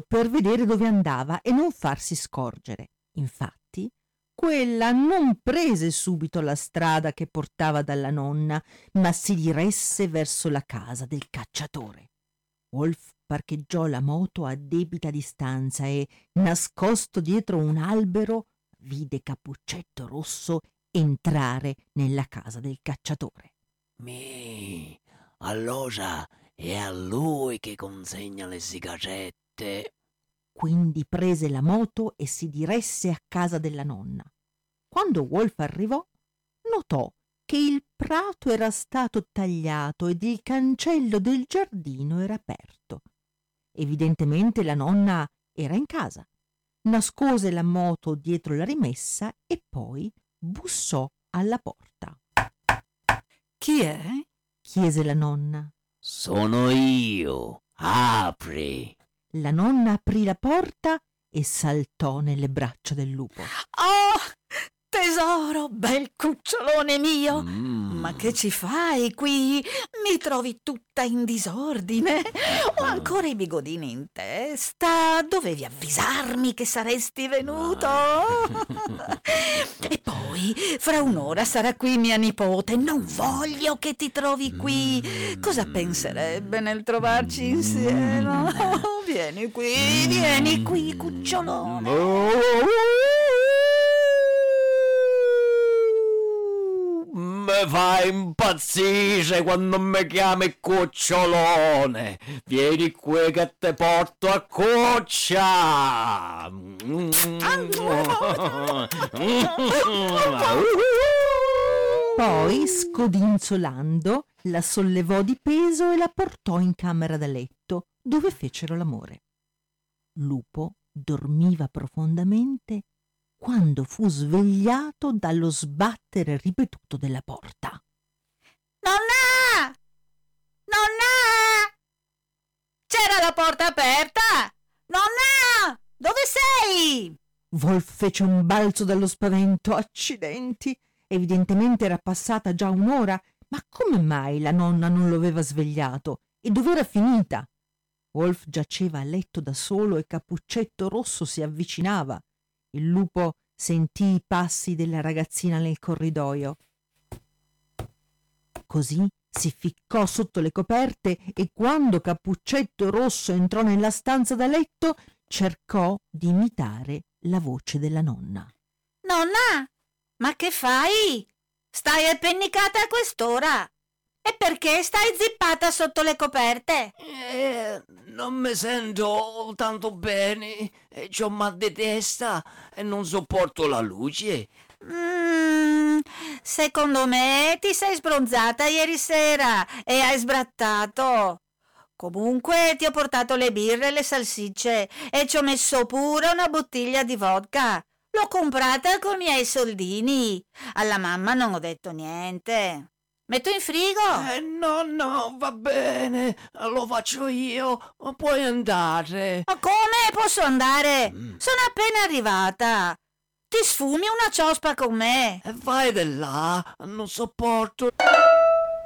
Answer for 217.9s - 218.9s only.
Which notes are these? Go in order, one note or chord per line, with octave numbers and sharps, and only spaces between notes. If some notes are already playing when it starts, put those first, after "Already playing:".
F#5
F5
E5